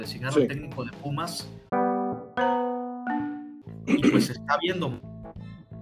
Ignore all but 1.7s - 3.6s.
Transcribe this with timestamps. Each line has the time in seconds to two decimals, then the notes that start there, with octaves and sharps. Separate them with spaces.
1.72 G3 B3 G5
2.37 B3 B4 C5 A#5
3.07 A#3 D4